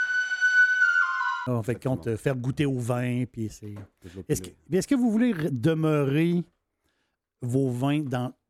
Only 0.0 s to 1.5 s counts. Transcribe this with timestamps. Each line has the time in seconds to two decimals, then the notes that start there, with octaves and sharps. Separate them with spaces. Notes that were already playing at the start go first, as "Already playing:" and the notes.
Already playing: F#6
0.82 F6
1.02 C6
1.20 B5